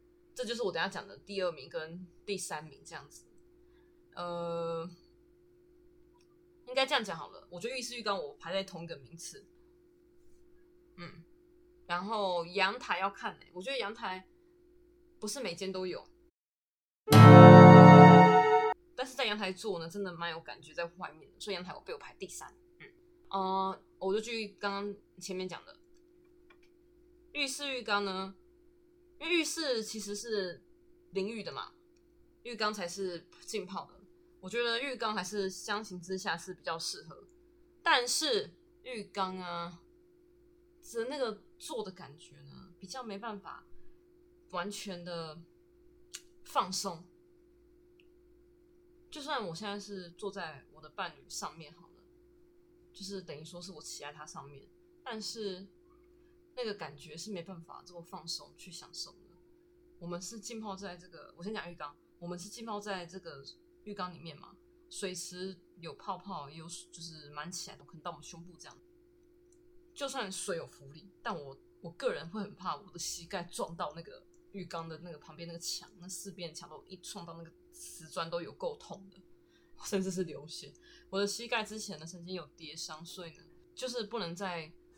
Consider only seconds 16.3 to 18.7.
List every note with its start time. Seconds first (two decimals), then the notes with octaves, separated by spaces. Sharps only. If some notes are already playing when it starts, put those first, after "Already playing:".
17.12 A2 D3 F3 A4 F#5 A#5